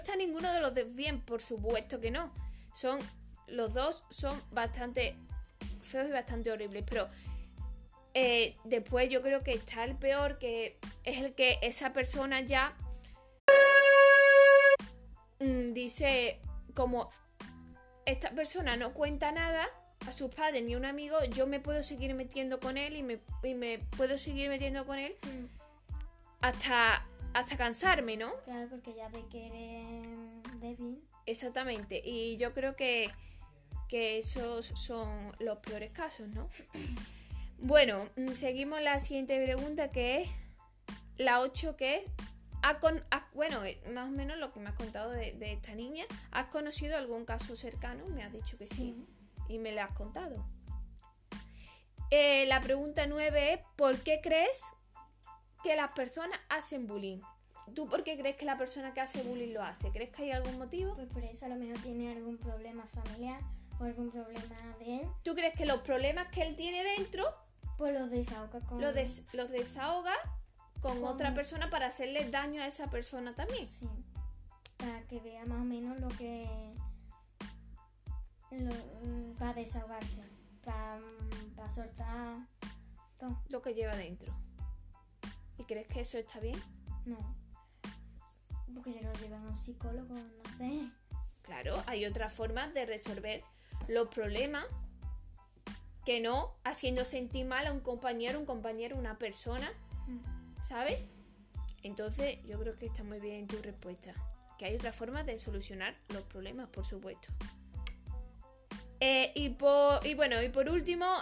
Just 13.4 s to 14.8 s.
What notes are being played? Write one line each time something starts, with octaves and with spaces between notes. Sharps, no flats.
C#5